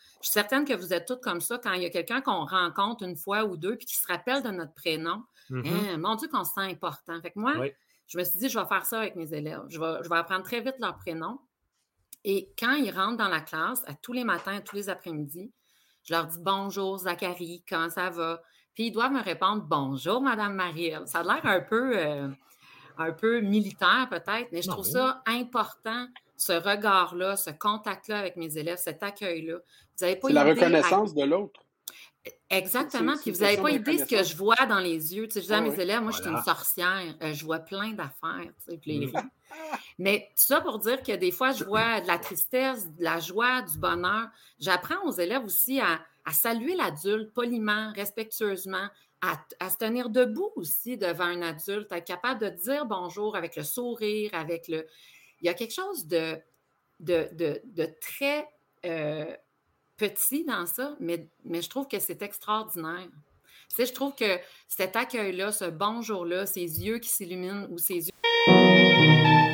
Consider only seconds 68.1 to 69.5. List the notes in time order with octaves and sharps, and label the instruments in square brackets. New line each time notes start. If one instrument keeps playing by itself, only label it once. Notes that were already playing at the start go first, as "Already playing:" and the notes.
[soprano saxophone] A#4
[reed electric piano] E3 F#3 B3
B2 D#3
[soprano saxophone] A5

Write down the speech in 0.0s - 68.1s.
Je suis certaine que vous êtes toutes comme ça quand il y a quelqu'un qu'on rencontre une fois ou deux puis qui se rappelle de notre prénom. Mm-hmm. Hein, mon Dieu, qu'on se sent important. Fait que moi, je me suis dit, je vais faire ça avec mes élèves. Je vais, je vais apprendre très vite leur prénom. Et quand ils rentrent dans la classe, à tous les matins, tous les après-midi, je leur dis bonjour Zachary, comment ça va? Puis ils doivent me répondre bonjour Madame Marie. Ça a l'air un peu, euh, un peu militaire peut-être, mais je trouve ça important, ce regard-là, ce contact-là avec mes élèves, cet accueil-là. Vous avez pas C'est la reconnaissance de l'autre. Exactement. Puis vous n'avez pas idée ce que je vois dans les yeux. Tu sais, je dis à ah mes élèves, moi, je suis une sorcière. Euh, je vois plein d'affaires. Tu sais, Mais tout ça pour dire que des fois, je vois de la tristesse, de la joie, du bonheur. J'apprends aux élèves aussi à, saluer l'adulte poliment, respectueusement, à, se tenir debout aussi devant un adulte, à être capable de dire bonjour avec le sourire, avec le. Il y a quelque chose de, de, de, très. Euh, petit dans ça, mais, mais je trouve que c'est extraordinaire. Tu sais, je trouve que cet accueil-là, ce bonjour-là, ces yeux qui s'illuminent ou ces